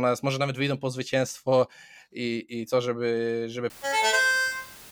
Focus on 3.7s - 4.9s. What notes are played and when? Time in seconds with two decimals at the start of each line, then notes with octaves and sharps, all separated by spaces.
3.83 C#4
3.93 A4
4.03 A3
4.13 C5